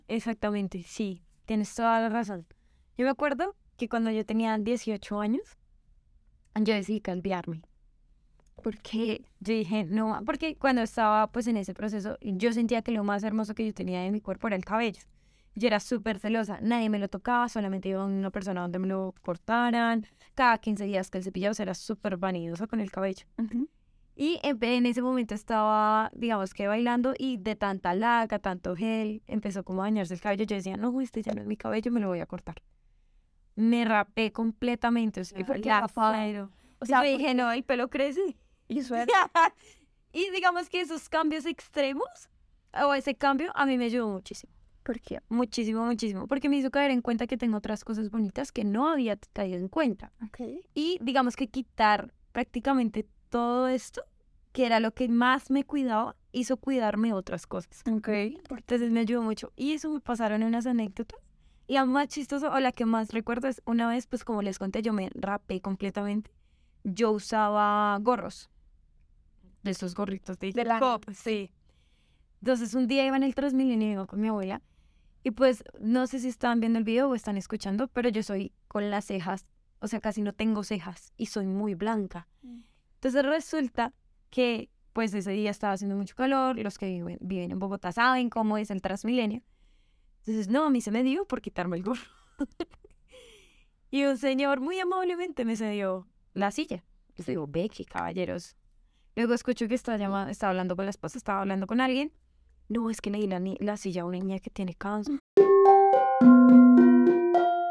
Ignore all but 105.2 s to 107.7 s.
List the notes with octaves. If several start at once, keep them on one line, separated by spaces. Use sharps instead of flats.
G4
G5
C5
B3
B3
F4
F4
F5